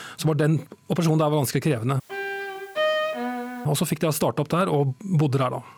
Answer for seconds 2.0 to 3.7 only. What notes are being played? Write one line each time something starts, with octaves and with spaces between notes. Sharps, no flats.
G4
D#5
B3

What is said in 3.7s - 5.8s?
Og så fikk de starte opp der, og bodde der da.